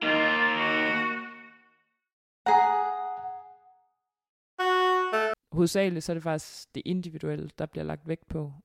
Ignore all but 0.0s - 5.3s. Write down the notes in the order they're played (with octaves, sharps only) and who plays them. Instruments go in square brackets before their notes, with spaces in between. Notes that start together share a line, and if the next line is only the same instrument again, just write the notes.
[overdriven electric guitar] A#3 D#4 [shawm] F4
[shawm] F#4
[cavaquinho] G#4 A#5 [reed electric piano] F#5
[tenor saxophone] F#4
A3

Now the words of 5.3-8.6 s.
hovedsageligt så er det faktisk det individuelle, der bliver lagt vægt på.